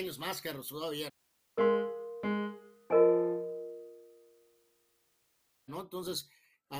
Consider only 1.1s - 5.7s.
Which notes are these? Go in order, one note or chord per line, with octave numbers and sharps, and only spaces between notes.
G#3 A#4 F5 C6
G#3
F3 F4 A#4 D#5 G#5